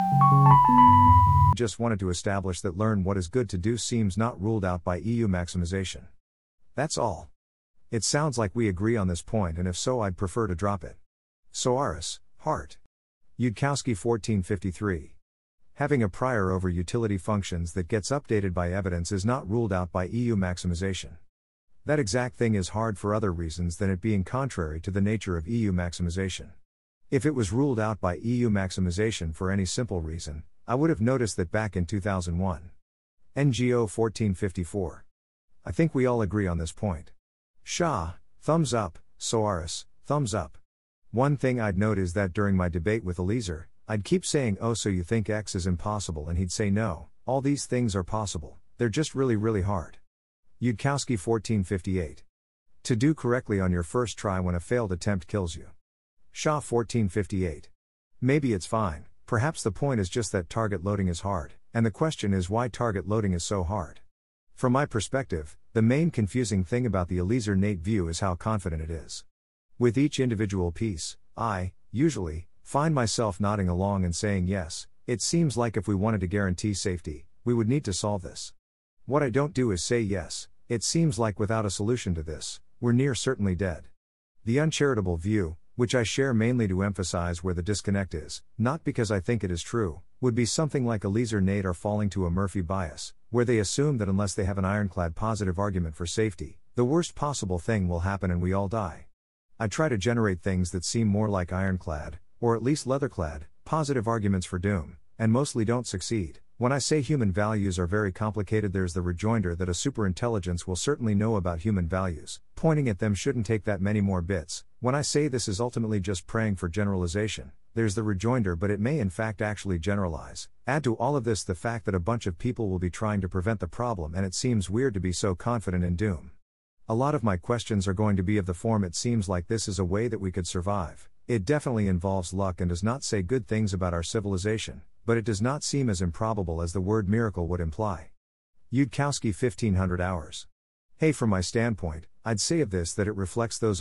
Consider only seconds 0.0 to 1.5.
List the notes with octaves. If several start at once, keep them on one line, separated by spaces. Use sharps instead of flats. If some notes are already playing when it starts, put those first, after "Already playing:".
Already playing: F#3 G5
C#3
C#6
C#3
A5
G1 B5
B3 A5
B5
G2
B5
E2
C#3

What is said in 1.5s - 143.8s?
just wanted to establish that learn what is good to do seems not ruled out by EU maximization. That's all. It sounds like we agree on this point, and if so, I'd prefer to drop it. Soares, heart. Yudkowsky 1453. Having a prior over utility functions that gets updated by evidence is not ruled out by EU maximization. That exact thing is hard for other reasons than it being contrary to the nature of EU maximization. If it was ruled out by EU maximization for any simple reason, I would have noticed that back in 2001. Ngo 1454. I think we all agree on this point. Shah, thumbs up, Soares, thumbs up. One thing I'd note is that during my debate with Eliezer, I'd keep saying, Oh, so you think X is impossible? And he'd say, No, all these things are possible, they're just really, really hard. Yudkowsky 1458. To do correctly on your first try when a failed attempt kills you. Shah 1458. Maybe it's fine, perhaps the point is just that target loading is hard, and the question is why target loading is so hard. From my perspective, the main confusing thing about the Eliezer Nate view is how confident it is. With each individual piece, I, usually, find myself nodding along and saying yes, it seems like if we wanted to guarantee safety, we would need to solve this. What I don't do is say yes, it seems like without a solution to this, we're near certainly dead. The uncharitable view, which I share mainly to emphasize where the disconnect is, not because I think it is true, would be something like Eliezer Nate are falling to a Murphy bias, where they assume that unless they have an ironclad positive argument for safety, the worst possible thing will happen and we all die. I try to generate things that seem more like ironclad, or at least leatherclad, positive arguments for doom, and mostly don't succeed. When I say human values are very complicated, there's the rejoinder that a superintelligence will certainly know about human values. Pointing at them shouldn't take that many more bits. When I say this is ultimately just praying for generalization, there's the rejoinder, but it may in fact actually generalize. Add to all of this the fact that a bunch of people will be trying to prevent the problem, and it seems weird to be so confident in doom. A lot of my questions are going to be of the form it seems like this is a way that we could survive. It definitely involves luck and does not say good things about our civilization, but it does not seem as improbable as the word miracle would imply. Yudkowsky 1500 hours. Hey, from my standpoint, I'd say of this that it reflects those